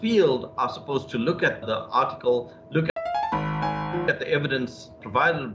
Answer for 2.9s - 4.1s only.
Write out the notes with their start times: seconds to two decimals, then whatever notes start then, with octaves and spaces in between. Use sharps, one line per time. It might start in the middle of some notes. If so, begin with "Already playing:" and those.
2.96 E5
3.05 F5
3.14 G#5
3.23 A5
3.32 G#1 B5
3.62 G#1 G#5
3.93 F3